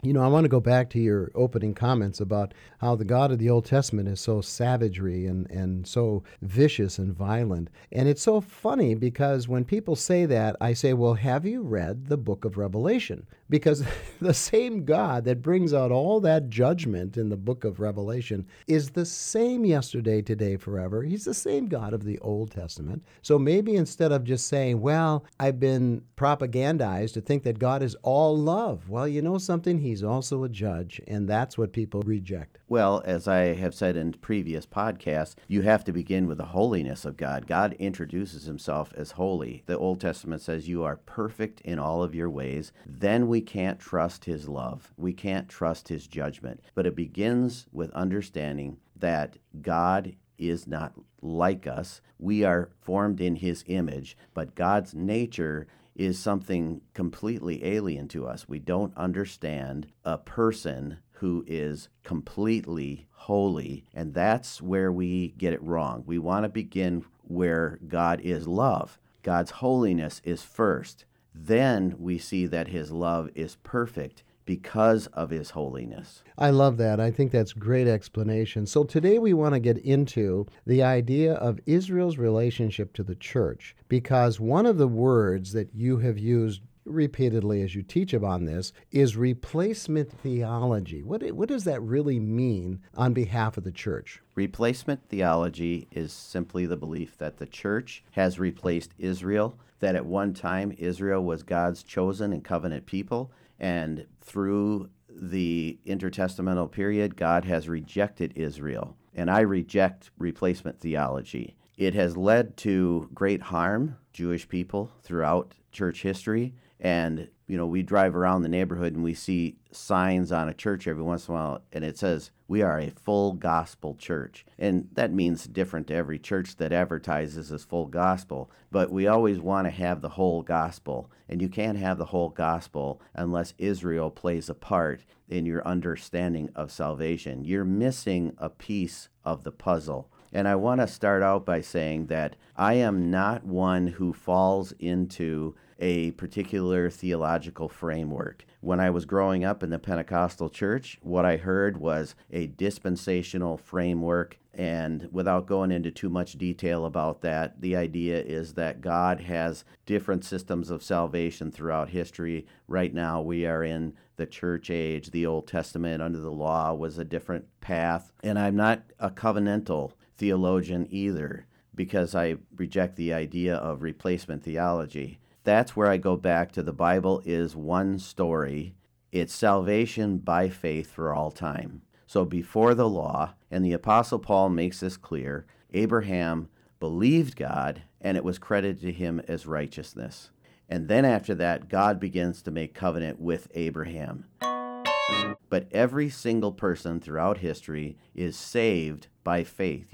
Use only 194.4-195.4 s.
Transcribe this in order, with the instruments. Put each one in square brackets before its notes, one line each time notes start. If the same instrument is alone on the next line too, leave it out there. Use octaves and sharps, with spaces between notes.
[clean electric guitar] B3 [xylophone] D#5 C#6
[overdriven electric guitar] C#5 [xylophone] D5 A5 C6
[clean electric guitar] C2 G#2 D#5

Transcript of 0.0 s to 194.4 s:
You know, I want to go back to your opening comments about how the God of the Old Testament is so savagery and, and so vicious and violent. And it's so funny because when people say that, I say, well, have you read the book of Revelation? Because the same God that brings out all that judgment in the book of Revelation is the same yesterday, today, forever. He's the same God of the Old Testament. So maybe instead of just saying, well, I've been propagandized to think that God is all love, well, you know something? He's also a judge, and that's what people reject. Well, as I have said in previous podcasts, you have to begin with the holiness of God. God introduces himself as holy. The Old Testament says, You are perfect in all of your ways. Then we can't trust his love. We can't trust his judgment. But it begins with understanding that God is not like us. We are formed in his image, but God's nature is something completely alien to us. We don't understand a person who is completely holy, and that's where we get it wrong. We want to begin where God is love. God's holiness is first. Then we see that his love is perfect because of his holiness. I love that. I think that's great explanation. So today we want to get into the idea of Israel's relationship to the church because one of the words that you have used repeatedly as you teach upon this is replacement theology. What, what does that really mean on behalf of the church? Replacement theology is simply the belief that the church has replaced Israel, that at one time Israel was God's chosen and covenant people, and through the intertestamental period, God has rejected Israel. And I reject replacement theology. It has led to great harm, Jewish people, throughout church history. And, you know, we drive around the neighborhood and we see signs on a church every once in a while, and it says, We are a full gospel church. And that means different to every church that advertises as full gospel. But we always want to have the whole gospel. And you can't have the whole gospel unless Israel plays a part in your understanding of salvation. You're missing a piece of the puzzle. And I want to start out by saying that I am not one who falls into a particular theological framework. When I was growing up in the Pentecostal church, what I heard was a dispensational framework. And without going into too much detail about that, the idea is that God has different systems of salvation throughout history. Right now, we are in the church age. The Old Testament under the law was a different path. And I'm not a covenantal theologian either because I reject the idea of replacement theology. That's where I go back to the Bible is one story. It's salvation by faith for all time. So before the law, and the Apostle Paul makes this clear, Abraham believed God and it was credited to him as righteousness. And then after that, God begins to make covenant with Abraham.